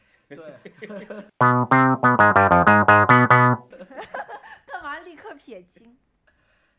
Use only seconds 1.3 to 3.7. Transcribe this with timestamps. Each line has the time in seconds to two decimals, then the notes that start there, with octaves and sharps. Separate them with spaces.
1.41 B2 B3
1.71 C3 C4
2.03 B2 B3
2.19 G#2 G#3
2.36 G2 G3
2.51 F2 F3
2.67 G#2 G#3
2.88 G#2 G#3
3.09 B2 B3
3.30 B2 B3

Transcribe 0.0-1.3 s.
对